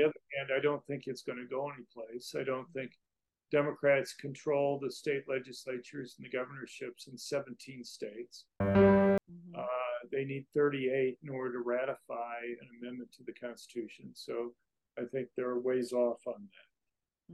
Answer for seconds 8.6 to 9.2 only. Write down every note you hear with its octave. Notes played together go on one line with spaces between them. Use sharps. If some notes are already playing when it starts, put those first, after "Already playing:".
Already playing: G2
G3